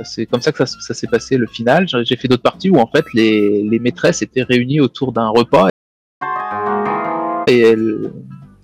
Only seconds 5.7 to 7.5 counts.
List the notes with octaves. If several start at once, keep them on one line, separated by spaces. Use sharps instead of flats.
F#4 C5 A5
D#5 G#5
G#2
A#3 F#4
D#3 E3 F4 G#4
F3